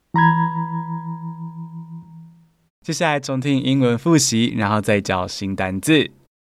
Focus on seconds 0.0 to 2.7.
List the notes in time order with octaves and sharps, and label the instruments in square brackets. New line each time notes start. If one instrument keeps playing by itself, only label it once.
[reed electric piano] E3 A#5 B5 G#6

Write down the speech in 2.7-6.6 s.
接下来重听英文复习，然后再教新单字。